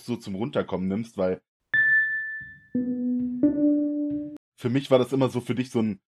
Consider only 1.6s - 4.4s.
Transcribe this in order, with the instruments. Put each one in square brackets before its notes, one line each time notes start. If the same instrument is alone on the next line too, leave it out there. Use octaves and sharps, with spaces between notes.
[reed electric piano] A6
B3
D4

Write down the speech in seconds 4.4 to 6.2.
für mich war das immer so für dich so ein